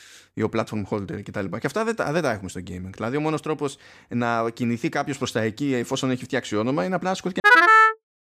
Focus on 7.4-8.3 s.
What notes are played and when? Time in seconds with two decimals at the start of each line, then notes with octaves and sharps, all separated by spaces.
7.45 G#4
7.50 B4
7.56 E4
7.61 F4
7.67 A4